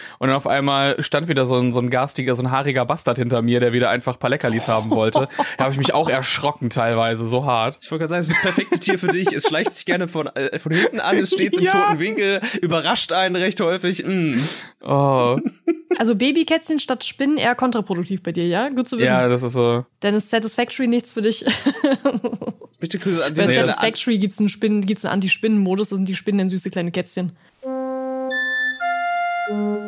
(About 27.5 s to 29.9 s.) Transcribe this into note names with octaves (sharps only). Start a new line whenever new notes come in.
C4
A6
F5
G#3